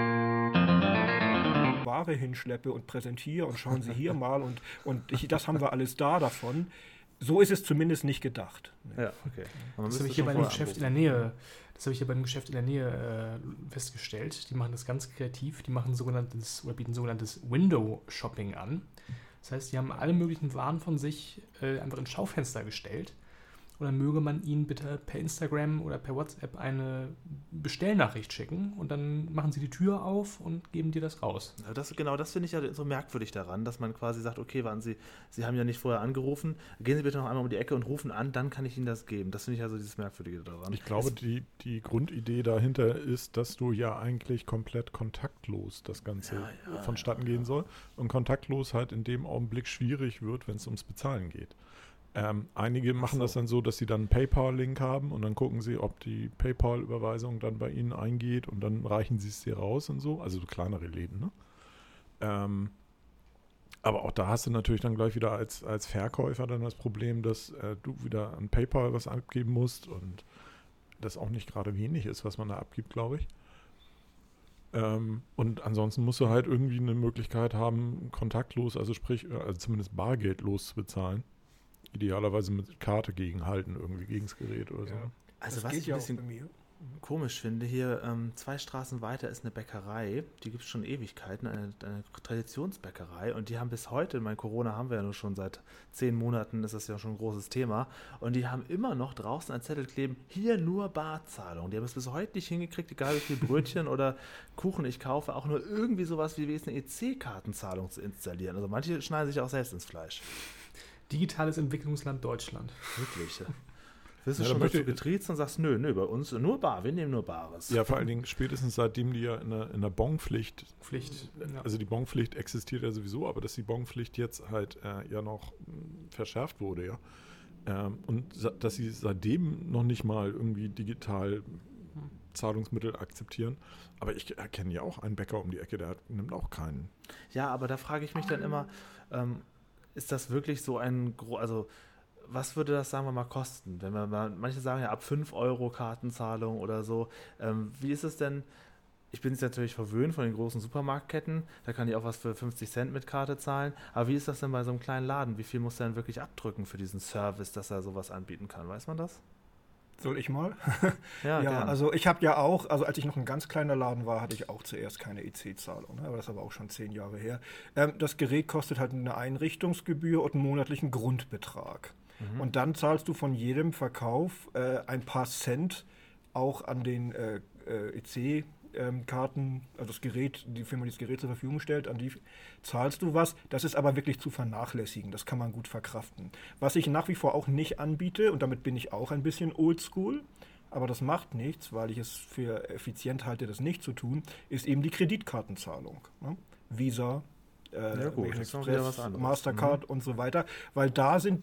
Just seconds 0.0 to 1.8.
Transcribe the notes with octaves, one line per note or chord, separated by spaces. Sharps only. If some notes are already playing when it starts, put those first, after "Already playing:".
Already playing: A#2 A#3
F2 F3
F2 F3
G2 G3
A2 A3
A#2 A#3
A2 A3
F2 F3
D#2 D#3
D2 D3
C3